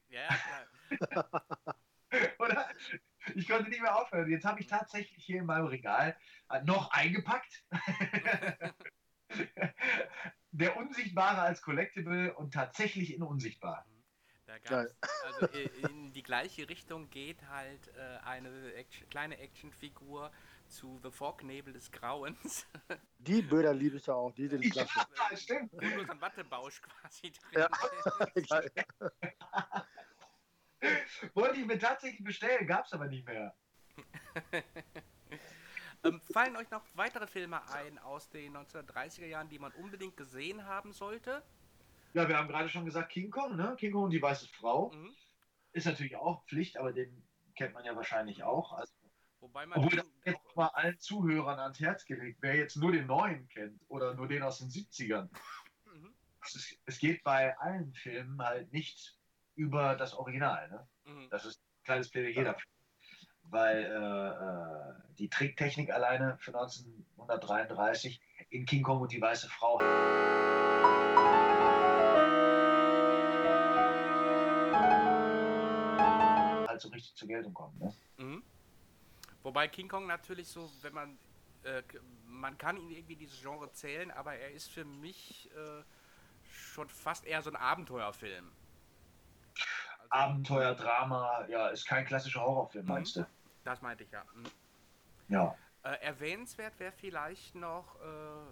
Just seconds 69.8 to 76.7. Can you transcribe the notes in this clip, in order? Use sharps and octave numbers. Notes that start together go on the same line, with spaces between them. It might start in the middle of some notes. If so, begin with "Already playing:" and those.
Already playing: A2 F#3 C#4 G#4 B4
B5
B5
G#5
A5
G#5
A5
G#5
F#5
E5
E3 B3 D#4 D#5
E5
F#5
G#2 D#3 A3 G#5
F#5
G#5
F#5
G#5
A5
A5
G#5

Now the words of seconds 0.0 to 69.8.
Ja. Oder? Ich konnte nicht mehr aufhören. Jetzt habe ich tatsächlich hier in meinem Regal äh, noch eingepackt. Der Unsichtbare als Collectible und tatsächlich in Unsichtbar. Da gab's, also in die gleiche Richtung geht halt äh, eine Action, kleine Actionfigur zu The Fog Nebel des Grauens. Die Bilder liebe ich ja auch, die sind klasse. Ja, stimmt. Nur so ein Wattebausch quasi drin Ja. Wollte ich mir tatsächlich bestellen, gab es aber nicht mehr. Ähm, fallen euch noch weitere Filme ein aus den 1930er Jahren, die man unbedingt gesehen haben sollte? Ja, wir haben gerade schon gesagt King Kong, ne? King Kong und die weiße Frau. Mhm. Ist natürlich auch Pflicht, aber den kennt man ja wahrscheinlich auch. Also, Wobei man obwohl das jetzt auch, mal allen Zuhörern ans Herz gelegt, wer jetzt nur den neuen kennt oder nur den aus den 70ern. Mhm. Es, ist, es geht bei allen Filmen halt nicht über das Original. Ne? Mhm. Das ist ein kleines Plädoyer dafür. Weil äh, äh, die Tricktechnik alleine für 1933 in King Kong und die weiße Frau